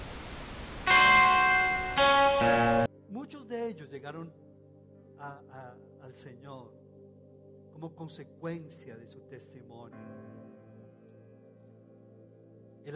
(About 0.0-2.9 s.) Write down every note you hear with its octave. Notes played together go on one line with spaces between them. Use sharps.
F#4 C5
C#4 C#5
A#2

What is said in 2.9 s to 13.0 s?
muchos de ellos llegaron al Señor como consecuencia de su testimonio. Él